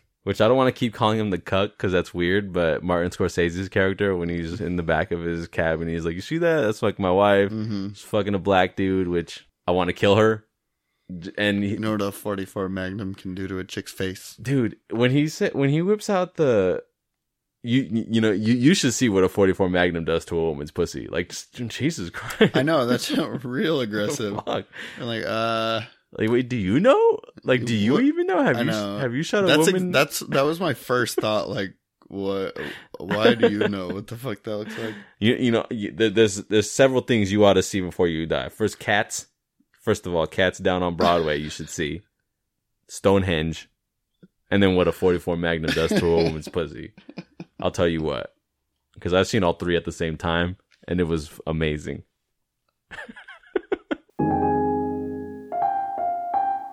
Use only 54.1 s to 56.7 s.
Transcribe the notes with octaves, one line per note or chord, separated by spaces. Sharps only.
F2 D#3 G#3 C4 G#5
G5
G#4 G#5
F5
G5
F5
G5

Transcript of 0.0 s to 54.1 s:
Which I don't want to keep calling him the cuck because that's weird. But Martin Scorsese's character, when he's in the back of his cabin, he's like, "You see that? That's like my wife. hmm She's fucking a black dude, which I want to kill her." And he, You know what a 44 Magnum can do to a chick's face? dude, when he said when he whips out the, you you know you you should see what a forty four Magnum does to a woman's pussy. Like Jesus Christ, I know that's real aggressive. I'm like, uh, Like, wait, do you know? Like, do you What- even know? Have I you know. have you shot a that's woman? that's that was my first thought. Like, what? Why do you know what the fuck that looks like? You you know you, there's there's several things you ought to see before you die. First, cats. First of all, cats down on Broadway. You should see Stonehenge, and then what a 44 Magnum does to a woman's pussy. I'll tell you what, because I've seen all three at the same time, and it was amazing.